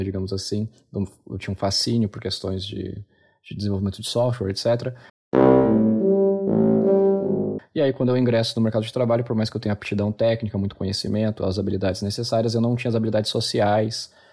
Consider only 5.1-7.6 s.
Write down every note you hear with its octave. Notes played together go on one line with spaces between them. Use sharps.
C2
A2
G3
A1
G3
G#1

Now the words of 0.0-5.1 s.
Digamos assim. Então, eu tinha um fascínio por questões de, de desenvolvimento de software, etc.